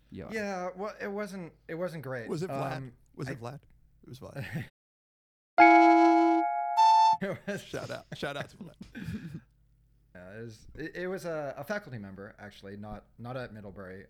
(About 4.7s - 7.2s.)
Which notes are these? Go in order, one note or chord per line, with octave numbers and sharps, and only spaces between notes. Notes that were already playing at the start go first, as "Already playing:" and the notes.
E4 F5 G#5 C#7
A5